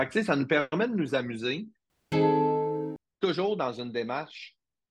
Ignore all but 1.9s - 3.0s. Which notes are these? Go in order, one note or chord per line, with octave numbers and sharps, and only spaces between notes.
D#3 C4 D#4 G#4 A4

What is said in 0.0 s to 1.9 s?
Fait que, tu sais, ça nous permet de nous amuser,